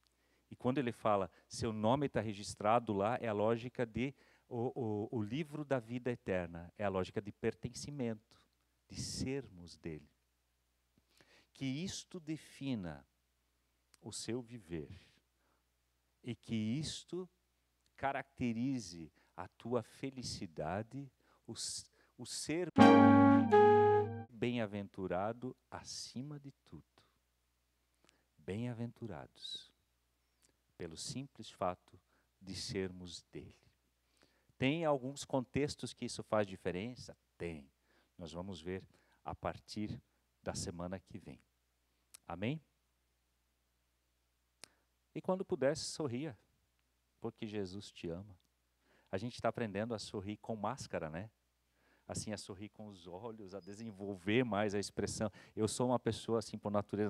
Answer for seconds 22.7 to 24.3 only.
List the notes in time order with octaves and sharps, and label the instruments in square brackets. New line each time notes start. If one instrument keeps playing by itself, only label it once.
[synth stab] G#2 A#3 G5 [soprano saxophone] C#4
[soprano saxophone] G#4